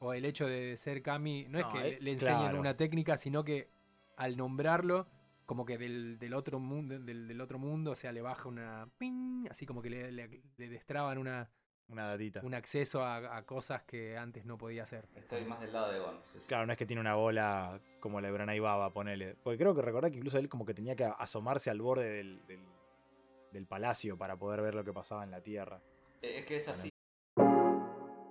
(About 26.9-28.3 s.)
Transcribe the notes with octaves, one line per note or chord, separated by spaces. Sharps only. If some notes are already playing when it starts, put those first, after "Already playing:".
A#2 G3 C#4 F4 G#4